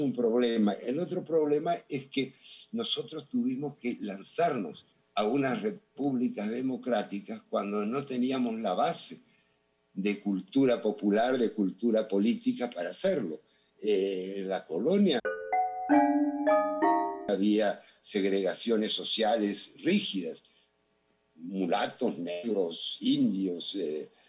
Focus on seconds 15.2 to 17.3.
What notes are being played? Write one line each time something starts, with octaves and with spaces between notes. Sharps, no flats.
A4 C5
F#5
C#4 D4 D5 F5 G#5
D#5 G#5 D#6
E4 G4 F5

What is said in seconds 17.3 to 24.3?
había segregaciones sociales rígidas, mulatos, negros, indios, eh,